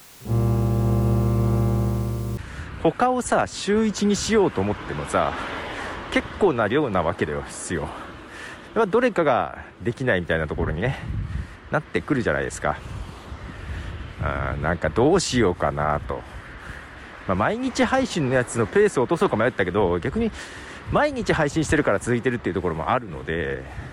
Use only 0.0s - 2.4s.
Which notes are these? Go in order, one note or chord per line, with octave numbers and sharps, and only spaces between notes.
C2 A#2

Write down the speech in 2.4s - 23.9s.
他をさ週1にしようと思ってもさ 結構な量なわけですよ。どれかができないみたいなところにねなってくるじゃないですか。あなんかどうしようかなと、まあ、毎日配信のやつのペースを落とそうか迷ったけど逆に毎日配信してるから続いてるっていうところもあるので、